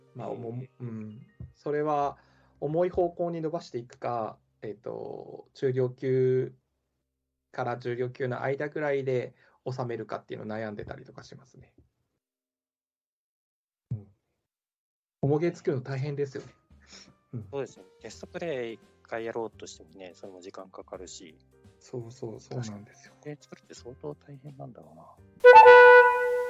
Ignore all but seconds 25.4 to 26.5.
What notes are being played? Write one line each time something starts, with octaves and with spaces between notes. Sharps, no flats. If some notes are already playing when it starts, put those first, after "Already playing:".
B4
A5
B4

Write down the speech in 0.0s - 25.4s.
まあ、おもうん、それは重い方向に伸ばしていくか、えっ、と、中量級から重量級の間ぐらいで収めるかっていうのを悩んでたりとかしますね。重げ作るの大変ですよね。そうですね。テストプレイ一回やろうとしてもね、それも時間かかるし、そうそう、そうなんですよ。で作るって相当大変なんだろ